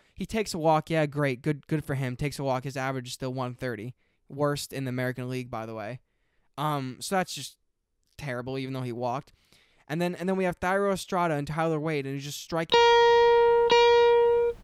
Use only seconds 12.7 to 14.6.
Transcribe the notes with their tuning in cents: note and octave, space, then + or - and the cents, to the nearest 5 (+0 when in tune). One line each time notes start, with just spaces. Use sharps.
A#4 +15
A#4 +25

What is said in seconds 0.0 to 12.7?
He takes a walk. Yeah great. Good good for him. Takes a walk. His average is still 130 worst in the american league by the way. Um so that's just terrible even though he walked and then and then we have Thairo Estrada and Tyler Wade and he just strike